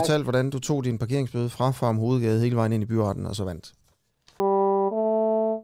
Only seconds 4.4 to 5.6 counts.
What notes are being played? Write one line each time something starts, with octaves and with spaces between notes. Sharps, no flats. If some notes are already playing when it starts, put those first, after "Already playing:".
Already playing: G3
A3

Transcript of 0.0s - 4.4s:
fortalte, hvordan du tog din parkeringsbøde fra Farm Hovedgade hele vejen ind i byretten og så vandt.